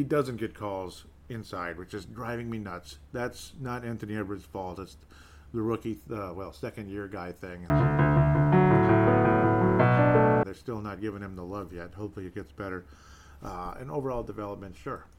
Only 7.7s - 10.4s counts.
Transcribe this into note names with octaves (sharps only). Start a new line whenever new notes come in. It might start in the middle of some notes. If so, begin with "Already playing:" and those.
Already playing: D2
D2
D2
D2
D2
F#3
A2
A2
B3
A2
A2
F#3
B2
D4
A3